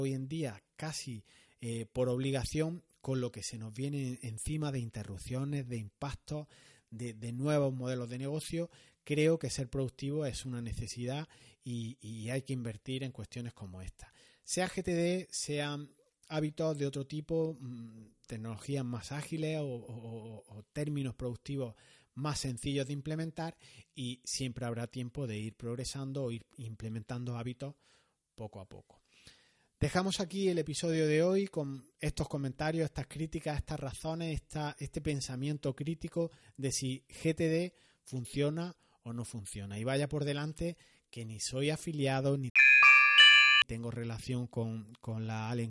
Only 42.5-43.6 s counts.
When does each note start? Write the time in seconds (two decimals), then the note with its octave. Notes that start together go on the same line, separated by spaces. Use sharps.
42.56 G#6 A6 C7 D7 D#7
42.83 D6 D7
43.18 A6 F#7